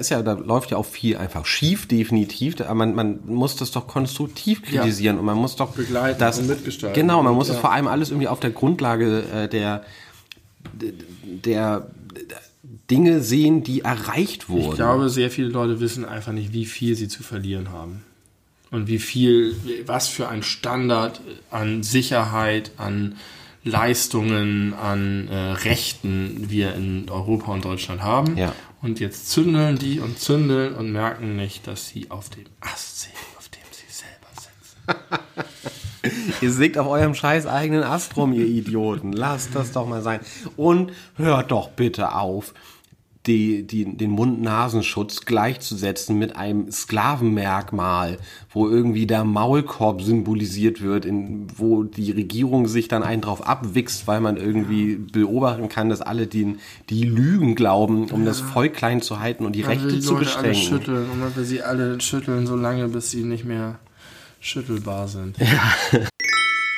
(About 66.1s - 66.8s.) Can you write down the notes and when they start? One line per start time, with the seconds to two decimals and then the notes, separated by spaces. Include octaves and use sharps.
66.20 B6
66.24 C#7
66.29 A6
66.33 E6
66.37 G7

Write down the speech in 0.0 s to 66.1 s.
ist ja, da läuft ja auch viel einfach schief, definitiv. Aber man, man muss das doch konstruktiv kritisieren und man muss doch Begleiten das, und mitgestalten. Genau, man muss Ja. es vor allem alles irgendwie auf der Grundlage äh, der, der Dinge sehen, die erreicht wurden. Ich glaube, sehr viele Leute wissen einfach nicht, wie viel sie zu verlieren haben. Und wie viel, was für ein Standard an Sicherheit, an Leistungen, an äh, Rechten wir in Europa und Deutschland haben. Ja. Und jetzt zündeln die und zündeln und merken nicht, dass sie auf dem Ast sind, auf dem sie selber sitzen. Ihr sägt auf eurem scheiß eigenen Ast rum, ihr Idioten. Lasst das doch mal sein. Und hört doch bitte auf, die, die, den Mund-Nasenschutz gleichzusetzen mit einem Sklavenmerkmal, wo irgendwie der Maulkorb symbolisiert wird, in, wo die Regierung sich dann einen drauf abwichst, weil man irgendwie beobachten kann, dass alle die, die Lügen glauben, um das Volk klein zu halten und die Man will Rechte die zu Leute alle beschränken. schütteln und man will sie alle schütteln, so lange, bis sie nicht mehr schüttelbar sind.